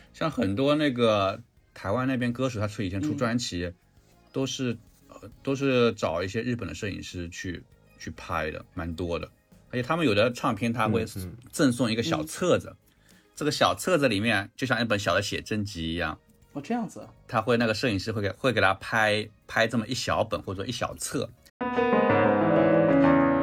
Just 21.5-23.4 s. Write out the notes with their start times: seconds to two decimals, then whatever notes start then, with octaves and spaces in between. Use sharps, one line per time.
21.61 B3 B4
21.76 B3 A#4
21.92 G#3 C5
22.09 G#2 C#5
22.25 G#2 C5
22.41 E3
22.50 D5
22.56 E3 C#5
22.73 E3 D5
22.88 C#3 C#5
23.04 E2 D5